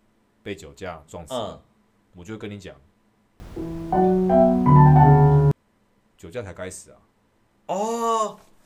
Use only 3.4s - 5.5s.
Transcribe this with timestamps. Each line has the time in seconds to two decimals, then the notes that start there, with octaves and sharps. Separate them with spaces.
3.56 E3
3.92 F#3 D5 F#5
4.29 B3 E5 G5
4.66 D2 B5
4.76 A5
4.86 G5
4.96 F#5 A5
5.03 C#3